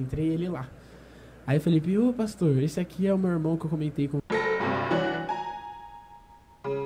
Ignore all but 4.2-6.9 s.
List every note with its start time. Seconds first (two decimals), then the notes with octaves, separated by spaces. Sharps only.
4.30 F#1 A4 A#6
4.59 G1 D2 G2 C3
4.91 E3 F#3 D4 F#4
5.29 G#5 A#5
6.64 C#3